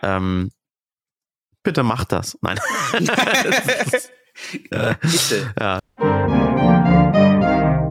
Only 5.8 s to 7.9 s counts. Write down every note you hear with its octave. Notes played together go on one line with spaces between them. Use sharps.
G2 D3 G3 C4 A#4
D2 C3 D#3 G3 A#3 G#5
D2 D3 F3 A#3 G5
D2 D3 F3 F5
G2 D3 G3 D#5
C2 C3 D#3 F5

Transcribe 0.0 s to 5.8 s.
Ähm, bitte macht das. Nein. das Bitte, ja.